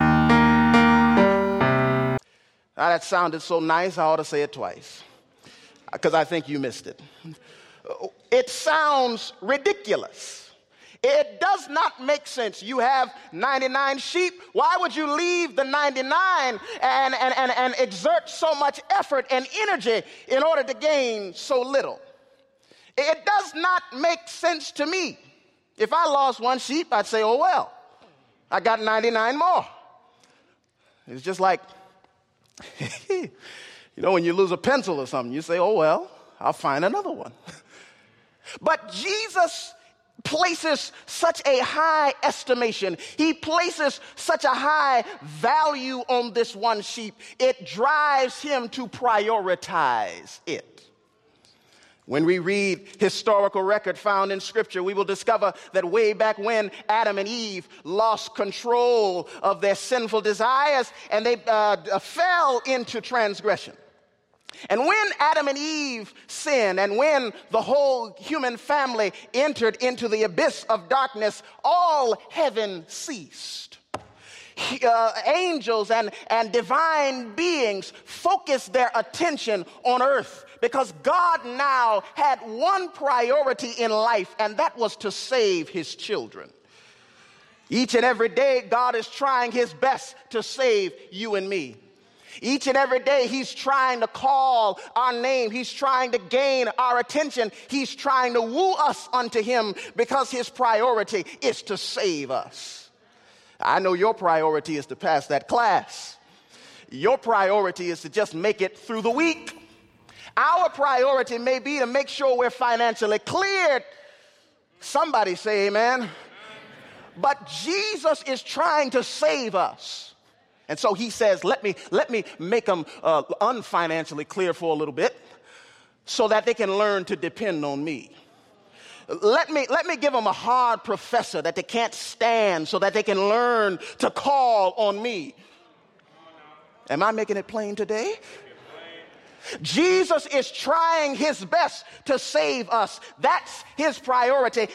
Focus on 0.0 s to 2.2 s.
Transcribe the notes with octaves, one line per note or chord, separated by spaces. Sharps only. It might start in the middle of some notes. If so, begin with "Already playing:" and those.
Already playing: D#2
A#3
A#3
G3
C3